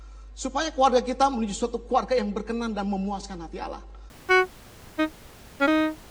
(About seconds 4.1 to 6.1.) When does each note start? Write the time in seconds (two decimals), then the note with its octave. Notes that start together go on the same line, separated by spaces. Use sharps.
4.30 F#4
4.99 D#4
5.61 C#4
5.68 D#4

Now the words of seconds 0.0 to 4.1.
Supaya keluarga kita menuju suatu keluarga yang berkenan dan memuaskan hati Allah.